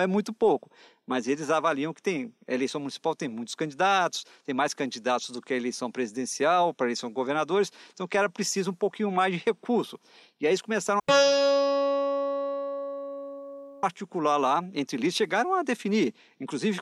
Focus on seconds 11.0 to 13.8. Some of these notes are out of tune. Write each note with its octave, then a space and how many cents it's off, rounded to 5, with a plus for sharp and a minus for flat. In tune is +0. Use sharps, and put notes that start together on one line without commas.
C#4 +10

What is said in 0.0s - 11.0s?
é muito pouco, mas eles avaliam que tem a eleição municipal tem muitos candidatos, tem mais candidatos do que a eleição presidencial, para a eleição governadores, então que era preciso um pouquinho mais de recurso. E aí eles começaram